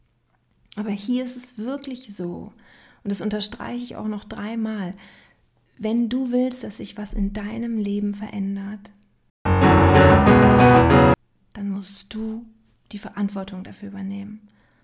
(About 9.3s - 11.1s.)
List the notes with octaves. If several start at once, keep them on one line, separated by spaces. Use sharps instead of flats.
F#1
E2 D3 F#3 C#4
F#1
E2 D3 F#3 C#4
C#2
B2 G#3 B3
C#2
B2 G#3 B3
E2
C#3 F#3 B3